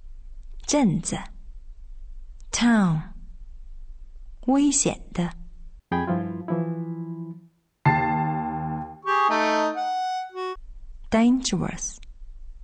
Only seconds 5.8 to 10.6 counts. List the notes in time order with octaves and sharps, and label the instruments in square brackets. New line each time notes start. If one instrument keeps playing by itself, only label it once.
[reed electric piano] F2 G#4 G5 B5 G#6
G2 F3 E4 F4
E3 F3 E4
[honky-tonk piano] D#2 A5 A6 C7
[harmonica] G4 G#4 C#6
A3 D#4 D#5
F#5
F#4